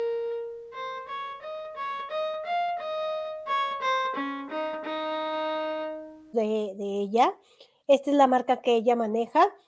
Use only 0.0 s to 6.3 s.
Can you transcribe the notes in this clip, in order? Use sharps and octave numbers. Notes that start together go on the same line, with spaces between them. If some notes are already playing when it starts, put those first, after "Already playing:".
Already playing: A#4
C5
C#5
D#5
C#5
D#5
F5
D#5
C#5
C5
C#4
D#4
D#4